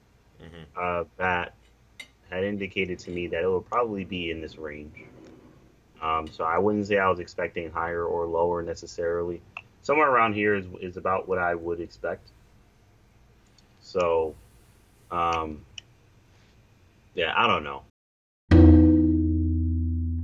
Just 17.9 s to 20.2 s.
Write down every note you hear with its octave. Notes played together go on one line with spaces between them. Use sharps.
E2 D#4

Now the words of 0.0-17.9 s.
mm-hmm. uh, that had indicated to me that it would probably be in this range. Um, so I wouldn't say I was expecting higher or lower necessarily. Somewhere around here is, is about what I would expect. So, um, yeah, I don't know.